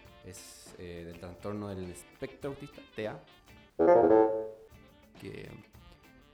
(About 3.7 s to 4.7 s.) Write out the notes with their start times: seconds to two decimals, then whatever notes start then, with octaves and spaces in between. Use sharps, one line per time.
3.80 E2
3.87 F3
3.95 A#2
4.02 E2
4.09 A2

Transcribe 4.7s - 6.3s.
que